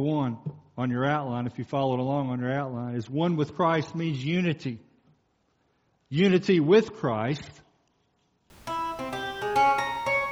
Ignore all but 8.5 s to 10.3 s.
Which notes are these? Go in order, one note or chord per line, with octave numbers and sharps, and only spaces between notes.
E4
C4
G4
G#3
C#4
A#5
C#5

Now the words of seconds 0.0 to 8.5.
one, on your outline, if you followed along on your outline, is one with Christ means unity. Unity with Christ